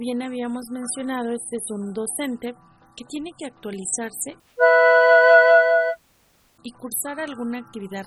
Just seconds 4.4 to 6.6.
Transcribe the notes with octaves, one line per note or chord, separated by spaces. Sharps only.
B4 E5 F#6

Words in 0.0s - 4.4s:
bien habíamos mencionado, este es un docente que tiene que actualizarse